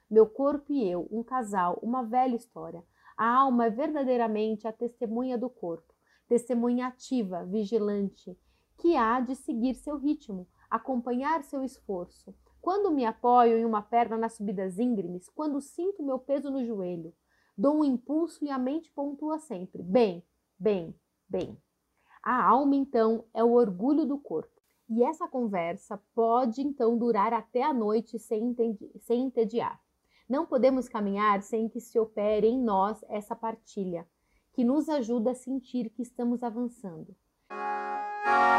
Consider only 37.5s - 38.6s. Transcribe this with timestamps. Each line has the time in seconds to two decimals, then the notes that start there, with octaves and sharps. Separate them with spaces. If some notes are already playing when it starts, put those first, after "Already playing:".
Already playing: G#3 C#4 F#4 G#4 G#5
38.25 A#3 C#4 F#4 A#4 A#5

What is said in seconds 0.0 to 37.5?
Meu corpo e eu, um casal, uma velha história. A alma é verdadeiramente a testemunha do corpo, testemunha ativa, vigilante, que há de seguir seu ritmo, acompanhar seu esforço. Quando me apoio em uma perna nas subidas íngremes, quando sinto meu peso no joelho, dou um impulso e a mente pontua sempre: bem, bem, bem. A alma, então, é o orgulho do corpo. E essa conversa pode então durar até a noite sem, sem entediar. Não podemos caminhar sem que se opere em nós essa partilha, que nos ajuda a sentir que estamos avançando.